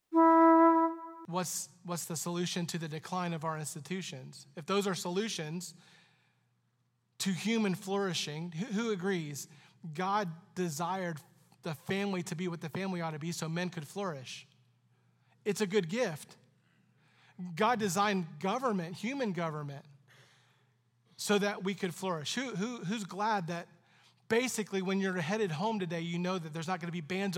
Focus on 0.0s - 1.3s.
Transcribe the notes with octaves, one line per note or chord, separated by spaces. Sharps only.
E4